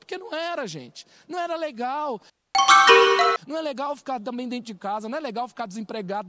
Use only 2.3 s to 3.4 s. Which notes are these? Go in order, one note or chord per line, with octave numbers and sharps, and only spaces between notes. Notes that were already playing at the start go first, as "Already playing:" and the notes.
G5 C#6
C#6 D6 E6 F6 G6 C#7
G4 A#4 B5 C#6 F#6 A#6
F5 E6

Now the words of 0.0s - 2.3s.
Porque não era, gente. Não era legal.